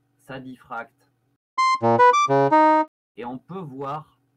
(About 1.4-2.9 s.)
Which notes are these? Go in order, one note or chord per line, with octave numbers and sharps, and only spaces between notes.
C6
A#2
B4
D6
C#3
D#4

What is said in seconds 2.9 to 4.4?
Et on peut voir,